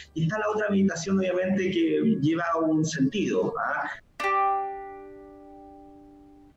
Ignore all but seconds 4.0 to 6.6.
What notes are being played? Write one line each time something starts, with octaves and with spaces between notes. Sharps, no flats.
D4 G4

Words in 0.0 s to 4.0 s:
Y está la otra meditación, obviamente, que lleva un sentido, ¿ah?